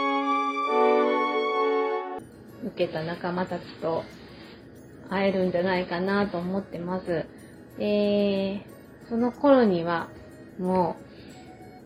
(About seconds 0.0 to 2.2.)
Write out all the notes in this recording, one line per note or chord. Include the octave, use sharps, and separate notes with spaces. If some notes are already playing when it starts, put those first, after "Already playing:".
Already playing: C#4 G#4 C#6
D6
B3 D4 F#4 A4
C#6
C#4 F#4 A4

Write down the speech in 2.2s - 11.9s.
受けた仲間たちと会えるんじゃないかなと思ってます。で、その頃にはも